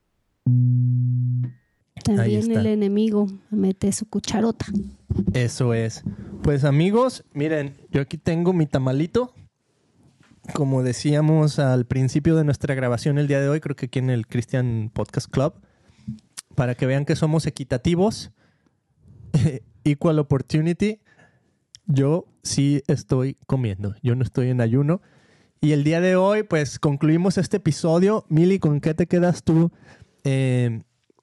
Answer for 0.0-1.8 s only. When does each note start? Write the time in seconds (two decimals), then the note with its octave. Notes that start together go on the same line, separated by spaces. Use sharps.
0.47 B2